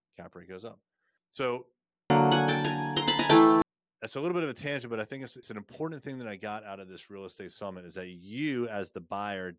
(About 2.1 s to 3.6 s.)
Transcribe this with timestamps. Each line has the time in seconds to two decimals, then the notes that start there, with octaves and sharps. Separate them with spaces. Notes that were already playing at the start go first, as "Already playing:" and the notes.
Already playing: D3 F#3 A#3
2.31 F#5 G#5
2.48 G5 A5
2.64 G#5 A#5
2.96 A#5 C6
3.08 A5 B5
3.19 G#5 A#5
3.29 E3 A3 G5 A5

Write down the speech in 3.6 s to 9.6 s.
that's a little bit of a tangent, but I think it's, it's an important thing that I got out of this real estate summit is that you, as the buyer,